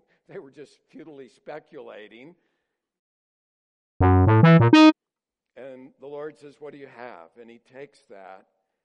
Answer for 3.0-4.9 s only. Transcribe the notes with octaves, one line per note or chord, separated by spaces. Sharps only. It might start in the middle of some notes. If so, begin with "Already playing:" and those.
F#2
A2
E3
A#2
D#4